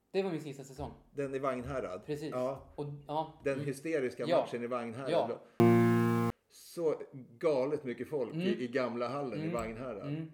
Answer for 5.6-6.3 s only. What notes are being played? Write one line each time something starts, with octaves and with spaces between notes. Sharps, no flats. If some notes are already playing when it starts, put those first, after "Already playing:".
Already playing: A#2 F3